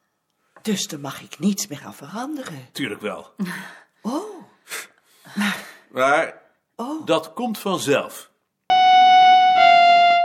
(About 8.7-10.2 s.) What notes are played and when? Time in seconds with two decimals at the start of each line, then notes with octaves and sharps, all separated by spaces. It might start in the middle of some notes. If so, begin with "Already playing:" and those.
Already playing: F#5
9.57 F5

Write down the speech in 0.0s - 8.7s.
Dus daar mag ik niets meer aan veranderen. Tuurlijk wel. Oh, Maar oh. dat komt vanzelf.